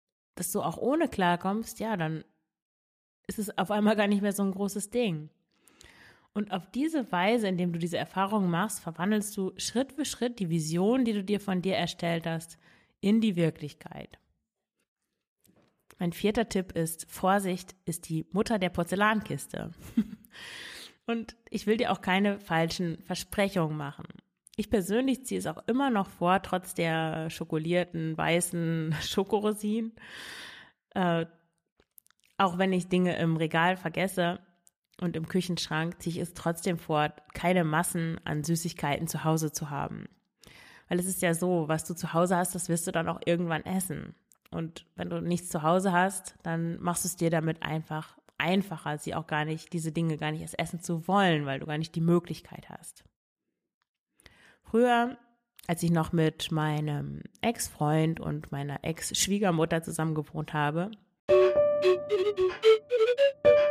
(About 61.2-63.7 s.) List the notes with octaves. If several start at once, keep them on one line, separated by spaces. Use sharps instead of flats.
F#4 D5
D5
F#4
G#4
F#4
G#4
F#4
A4
B4
A4
B4
C#5
B4 D5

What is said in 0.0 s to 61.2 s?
dass du auch ohne klarkommst, ja, dann ist es auf einmal gar nicht mehr so ein großes Ding. Und auf diese Weise, indem du diese Erfahrung machst, verwandelst du Schritt für Schritt die Vision, die du dir von dir erstellt hast, in die Wirklichkeit. Mein vierter Tipp ist, Vorsicht ist die Mutter der Porzellankiste. Und ich will dir auch keine falschen Versprechungen machen. Ich persönlich ziehe es auch immer noch vor, trotz der schokolierten weißen Schokorosinen. Äh, auch wenn ich Dinge im Regal vergesse, und im Küchenschrank ziehe ich es trotzdem vor, keine Massen an Süßigkeiten zu Hause zu haben. Weil es ist ja so, was du zu Hause hast, das wirst du dann auch irgendwann essen. Und wenn du nichts zu Hause hast, dann machst du es dir damit einfach einfacher, sie auch gar nicht, diese Dinge gar nicht erst essen zu wollen, weil du gar nicht die Möglichkeit hast. Früher, als ich noch mit meinem Ex-Freund und meiner Ex-Schwiegermutter zusammen gewohnt habe,